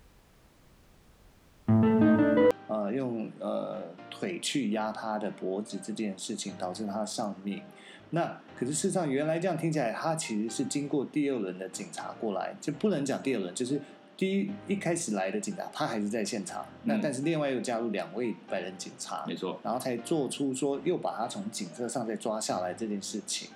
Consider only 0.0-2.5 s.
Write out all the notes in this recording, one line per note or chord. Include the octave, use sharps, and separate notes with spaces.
A2
A3
D#4
D4
B4